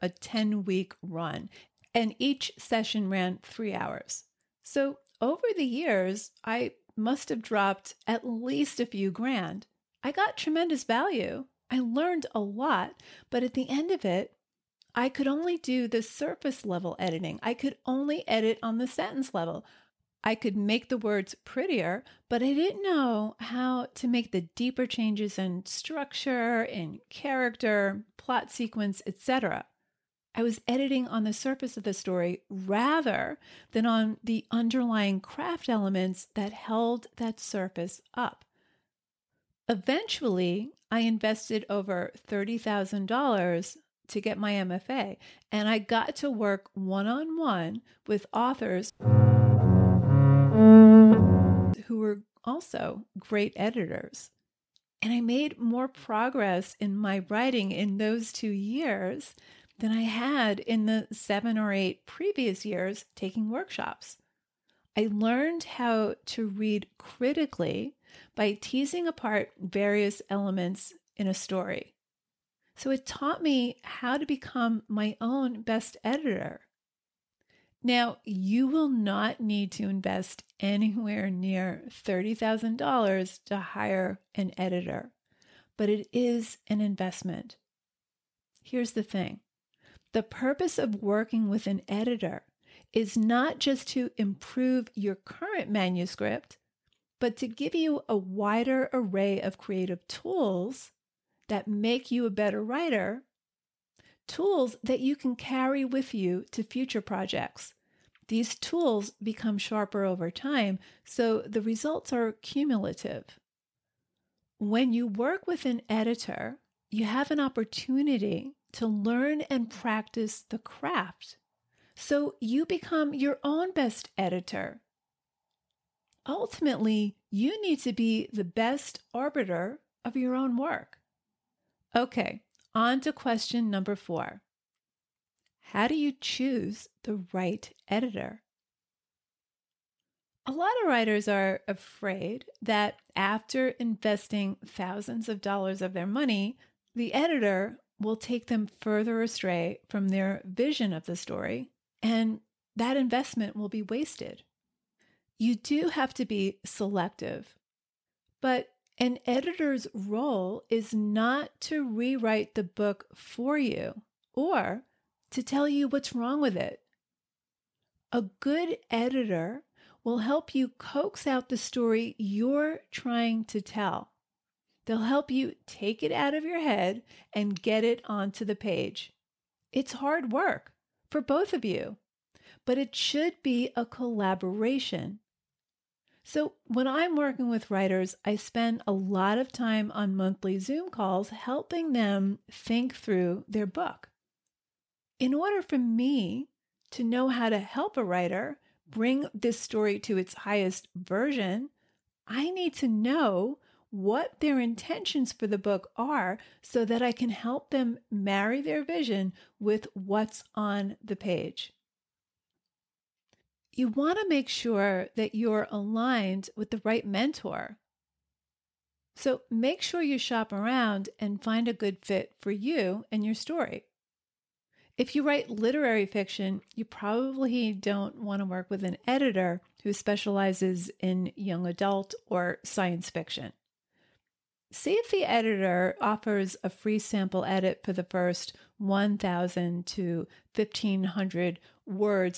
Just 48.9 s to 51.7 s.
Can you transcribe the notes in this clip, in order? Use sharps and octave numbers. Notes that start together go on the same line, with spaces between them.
G#2 B2
A#1 F#2
G#2 C#3
A3
G#1 F#2